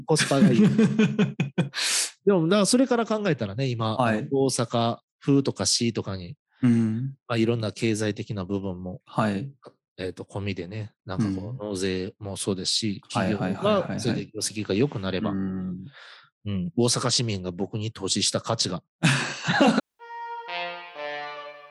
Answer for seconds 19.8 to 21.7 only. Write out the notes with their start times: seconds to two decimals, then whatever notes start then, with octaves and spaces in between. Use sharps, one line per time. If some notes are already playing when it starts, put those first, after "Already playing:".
20.01 A#4
20.48 F3
20.95 D3 D5